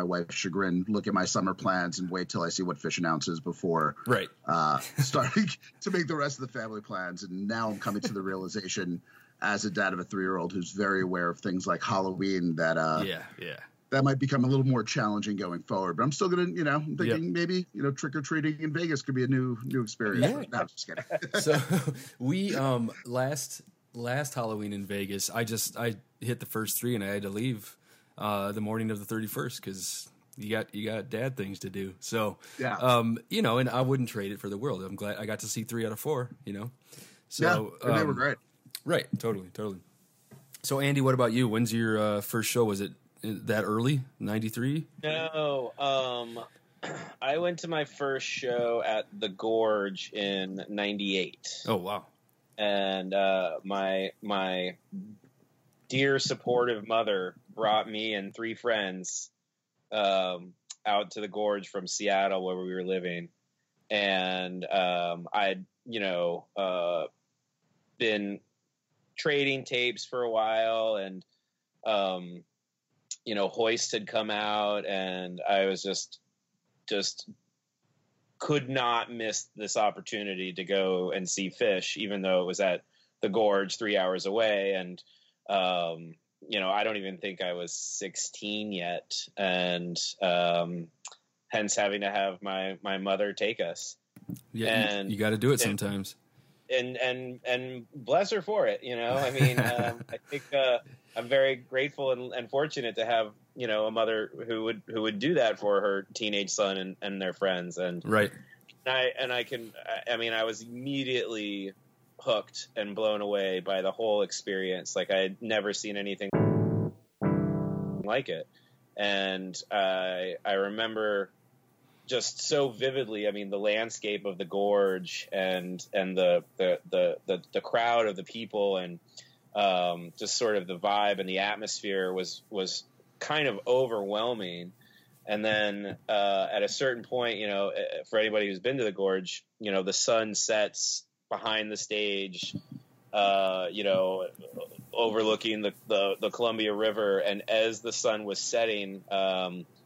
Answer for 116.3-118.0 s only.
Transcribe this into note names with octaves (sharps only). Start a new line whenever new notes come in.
A1 G#2 B2 D3 E4 C#5
C2 G2 D3 E3 E4